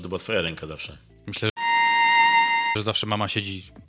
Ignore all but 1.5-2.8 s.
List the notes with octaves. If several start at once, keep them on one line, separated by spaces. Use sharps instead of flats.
A#5 C7